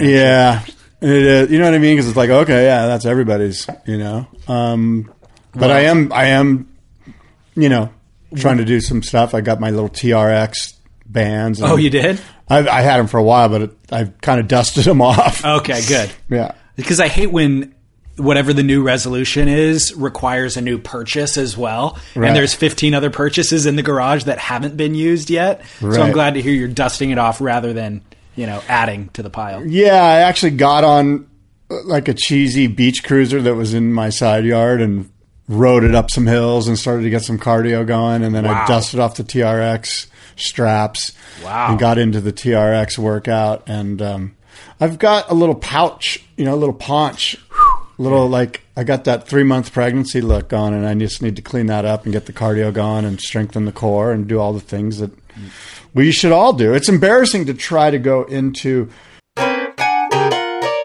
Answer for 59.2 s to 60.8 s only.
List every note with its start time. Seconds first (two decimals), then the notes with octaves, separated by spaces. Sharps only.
59.37 A#3 C4 C#4 B4
59.78 D4 F#5 G#5
60.11 C#3 G4 G#4 A#4
60.31 F4 A#4 F#5
60.62 A#4 C#5 D5